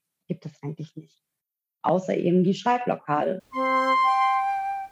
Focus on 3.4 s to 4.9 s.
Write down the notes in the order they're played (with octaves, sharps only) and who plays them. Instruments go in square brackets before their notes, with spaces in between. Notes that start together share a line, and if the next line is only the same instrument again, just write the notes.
[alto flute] C4 [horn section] C6
[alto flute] G5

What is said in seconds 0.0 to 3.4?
gibt es eigentlich nicht. Außer eben die Schreibblockade.